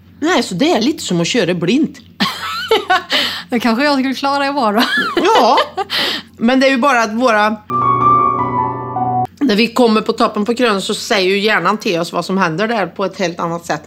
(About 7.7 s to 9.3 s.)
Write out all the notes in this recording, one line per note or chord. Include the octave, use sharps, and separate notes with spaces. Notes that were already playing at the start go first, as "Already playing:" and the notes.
Already playing: B2 D6
C#6
D6
B2 C#6
B5
A5
B2 F#5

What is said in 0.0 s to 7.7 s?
Nej, så det är lite som att köra blint. Då kanske jag skulle klara det bra då. Ja, men det är ju bara att våra...